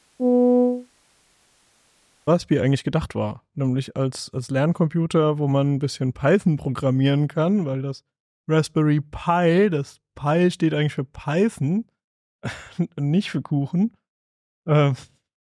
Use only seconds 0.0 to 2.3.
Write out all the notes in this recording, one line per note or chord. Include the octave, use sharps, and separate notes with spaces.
B3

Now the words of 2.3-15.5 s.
Raspi eigentlich gedacht war. Nämlich als, als Lerncomputer, wo man ein bisschen Python programmieren kann, weil das Raspberry Pi, das Pi steht eigentlich für Python, nicht für Kuchen. Äh,